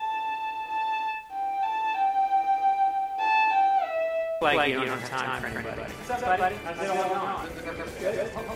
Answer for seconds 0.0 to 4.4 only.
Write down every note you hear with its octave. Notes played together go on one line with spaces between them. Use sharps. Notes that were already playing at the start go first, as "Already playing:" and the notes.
Already playing: A5
A5
G5
A5
G5
A5
G5
E5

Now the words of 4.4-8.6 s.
like you don't have time for anybody. What's up, buddy? How's it all going?